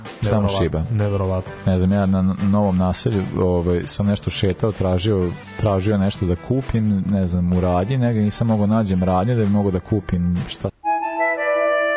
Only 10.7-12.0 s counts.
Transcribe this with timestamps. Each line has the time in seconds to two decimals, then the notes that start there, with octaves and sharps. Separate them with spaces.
10.83 E4 G#5
11.00 E4 A5
11.18 B4 E5
11.36 B4 D5
11.53 E4
11.71 E4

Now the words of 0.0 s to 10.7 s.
Samo šiba. Neverovatno. ne znam, ja na novom naselju ovaj, sam nešto šetao, tražio, tražio nešto da kupim, ne znam, u radnji, negdje nisam mogao nađem radnju da bi mogao da kupim šta